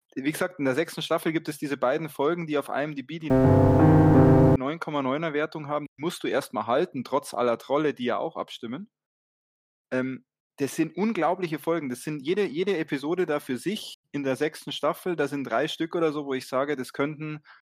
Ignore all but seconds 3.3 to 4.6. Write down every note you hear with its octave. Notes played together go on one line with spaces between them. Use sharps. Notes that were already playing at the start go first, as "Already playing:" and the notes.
Already playing: C3
G1
D#3
C3